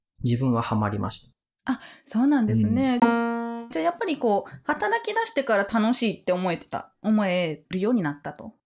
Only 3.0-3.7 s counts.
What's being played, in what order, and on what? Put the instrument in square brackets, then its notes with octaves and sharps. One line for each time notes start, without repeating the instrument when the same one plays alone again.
[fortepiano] A#3